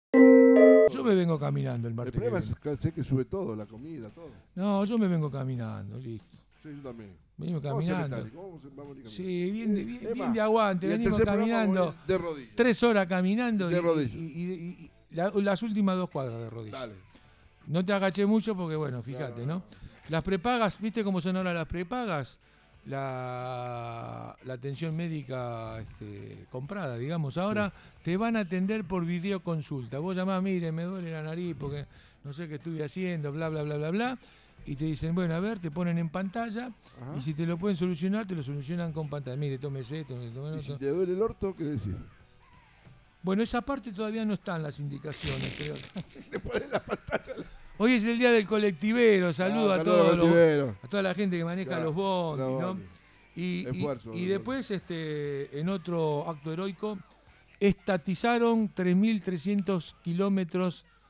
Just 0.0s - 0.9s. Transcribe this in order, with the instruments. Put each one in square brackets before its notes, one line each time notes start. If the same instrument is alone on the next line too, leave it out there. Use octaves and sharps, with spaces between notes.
[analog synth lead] C4 [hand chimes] A#4 B6
[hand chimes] A4 D#5 B6